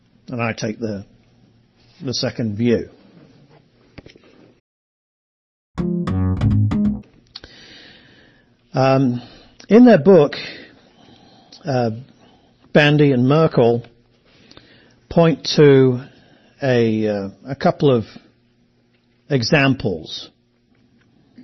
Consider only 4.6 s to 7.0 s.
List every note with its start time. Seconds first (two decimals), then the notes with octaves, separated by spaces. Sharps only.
5.78 F3 G#3
6.07 F#2
6.37 G#1 C#2
6.51 G#2 C4
6.71 G#3 D#4
6.85 B1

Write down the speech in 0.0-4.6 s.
And I take the, the second view.